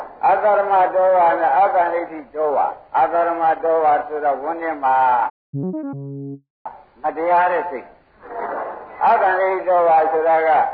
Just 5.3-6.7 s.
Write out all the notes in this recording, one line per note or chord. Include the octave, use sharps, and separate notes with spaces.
C#3
F#3
D#4
C#4
C#3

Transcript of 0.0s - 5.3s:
အကရမတော်ဝါနဲ့အကရိတိတော်ဝါအကရမတော်ဝါဆိုတော့ဝန်းထဲမှာ